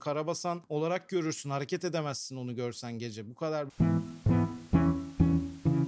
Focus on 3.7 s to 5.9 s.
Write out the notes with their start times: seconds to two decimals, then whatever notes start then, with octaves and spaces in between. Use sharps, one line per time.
3.80 G#2 E3 B3
4.26 G#2 E3 B3
4.73 E2 E3 C#4
5.20 E2 E3 C#4
5.65 C#3 E3